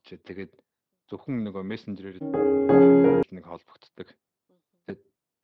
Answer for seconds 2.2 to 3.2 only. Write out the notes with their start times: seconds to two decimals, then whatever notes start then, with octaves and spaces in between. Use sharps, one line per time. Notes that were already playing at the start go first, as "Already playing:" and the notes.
Already playing: D#3 C#4
2.33 D#3 C#4 G#4
2.69 C#3 F3 A#3 C#4 G#4
3.04 C#3 F3 A#3 A#4